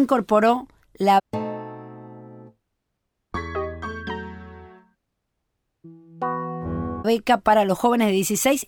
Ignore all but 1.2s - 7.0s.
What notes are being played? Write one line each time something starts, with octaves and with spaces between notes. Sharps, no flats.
B2 A3 C4 D#4 A5
E2 C#6 G#6 B6
G4 D#5
A3 C#6 G6
F#3 A3 A#5 G6
E3
B3 F#4
G1 E2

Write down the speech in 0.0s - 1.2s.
incorporó la